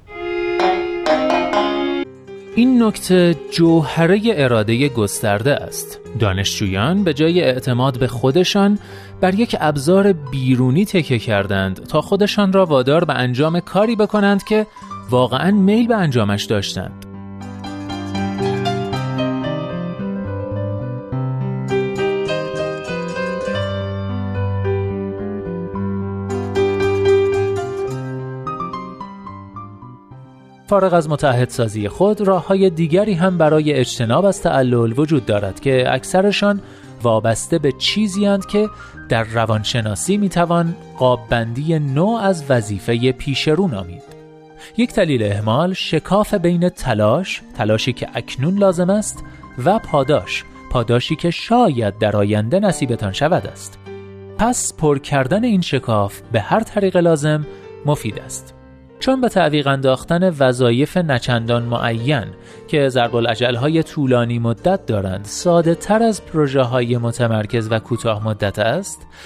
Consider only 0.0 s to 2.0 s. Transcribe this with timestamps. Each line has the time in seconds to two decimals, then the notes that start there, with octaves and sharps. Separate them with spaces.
0.12 F4 G#4
0.60 F#3
1.06 D#3 C4 D#4
1.30 F3
1.53 G#3 C#4 F4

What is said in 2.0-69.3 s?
این نکته جوهره اراده گسترده است. دانشجویان به جای اعتماد به خودشان بر یک ابزار بیرونی تکه کردند تا خودشان را وادار به انجام کاری بکنند که واقعا میل به انجامش داشتند. فارغ از متحدسازی خود راه های دیگری هم برای اجتناب از تعلل وجود دارد که اکثرشان وابسته به چیزی هند که در روانشناسی می‌توان قاببندی نوع از وظیفه پیشرو نامید. یک دلیل اهمال شکاف بین تلاش تلاشی که اکنون لازم است و پاداش پاداشی که شاید در آینده نصیبتان شود است. پس پر کردن این شکاف به هر طریق لازم مفید است. چون به تعویق انداختن وظایف نچندان معین که ضرب های طولانی مدت دارند ساده تر از پروژه های متمرکز و کوتاه مدت است